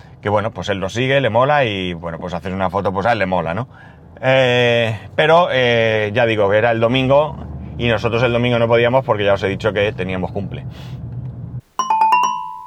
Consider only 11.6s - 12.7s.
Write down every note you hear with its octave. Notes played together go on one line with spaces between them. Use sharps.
C6
A5
A5
B5
C6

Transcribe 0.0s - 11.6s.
que bueno, pues él lo sigue, le mola y bueno, pues hacer una foto pues a él le mola, ¿no? Eh, pero eh, ya digo que era el domingo y nosotros el domingo no podíamos porque ya os he dicho que teníamos cumple.